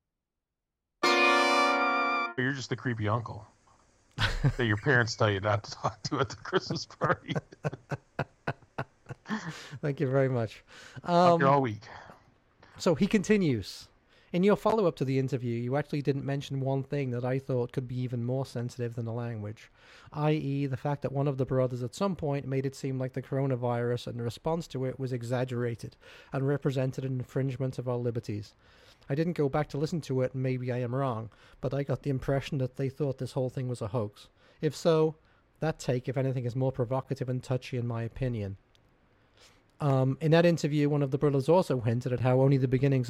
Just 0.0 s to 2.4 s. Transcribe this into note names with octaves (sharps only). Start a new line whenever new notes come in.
A#3 B3 C#4 F4 D5 D6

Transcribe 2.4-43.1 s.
You're just the creepy uncle that your parents tell you not to talk to at the Christmas party. Thank you very much. Um, here all week. So he continues. In your follow up to the interview, you actually didn't mention one thing that I thought could be even more sensitive than the language, i.e., the fact that one of the brothers at some point made it seem like the coronavirus and the response to it was exaggerated and represented an infringement of our liberties. I didn't go back to listen to it, and maybe I am wrong, but I got the impression that they thought this whole thing was a hoax. If so, that take, if anything, is more provocative and touchy in my opinion. Um, in that interview, one of the brothers also hinted at how only the beginnings